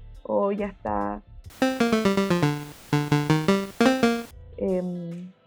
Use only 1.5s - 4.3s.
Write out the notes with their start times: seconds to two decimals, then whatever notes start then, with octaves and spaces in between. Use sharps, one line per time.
1.62 C4
1.80 A#3
1.92 A3
2.05 G3
2.17 G3
2.30 F3
2.43 D3
2.92 D3
3.11 D3
3.30 D#3
3.48 G3
3.81 A#3
3.86 C4
4.04 A#3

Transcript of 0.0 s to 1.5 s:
o ya está,